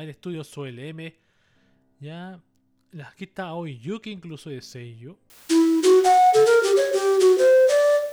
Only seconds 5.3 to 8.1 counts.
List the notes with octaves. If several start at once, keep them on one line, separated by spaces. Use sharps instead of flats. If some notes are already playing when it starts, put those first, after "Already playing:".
E4
F#4
F#5
A4
A#4
G4
C#5
G4
F#4
C5
D5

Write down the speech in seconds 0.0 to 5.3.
El estudio SOLM. Ya. Aquí está Yuki, incluso de Seiyu.